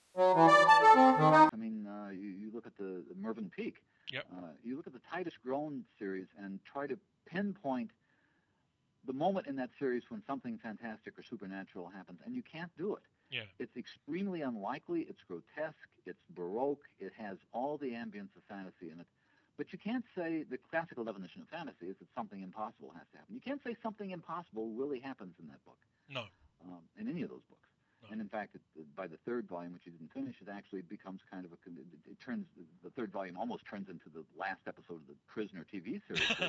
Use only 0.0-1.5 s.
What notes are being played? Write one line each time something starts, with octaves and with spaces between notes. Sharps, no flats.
F#3
E3
D5
A5
A4
C4
D#3
D#4